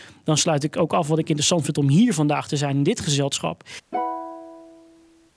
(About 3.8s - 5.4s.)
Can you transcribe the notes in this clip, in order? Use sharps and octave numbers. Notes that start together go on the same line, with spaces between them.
E4 B4 F#5 B5